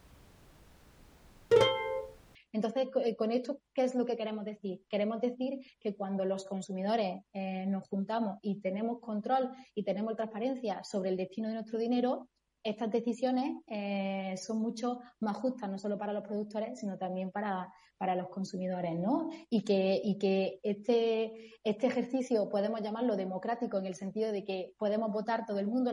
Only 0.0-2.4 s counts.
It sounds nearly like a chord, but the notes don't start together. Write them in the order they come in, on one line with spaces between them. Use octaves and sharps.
A#4 A4 C5